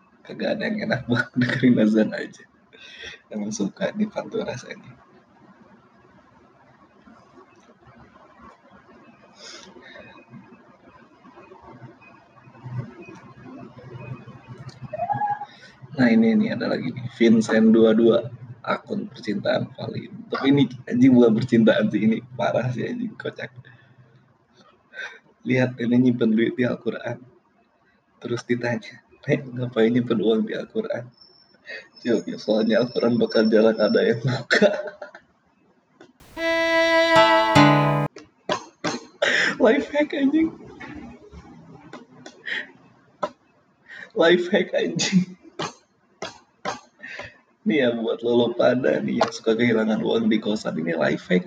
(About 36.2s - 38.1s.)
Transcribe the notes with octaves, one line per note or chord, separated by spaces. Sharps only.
E4
A3
D3 G#3 B4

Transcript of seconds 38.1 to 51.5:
Life hack anjing. Life hack anjing nih ya buat lo, pada nih yang suka kehilangan uang di kosan ini life hack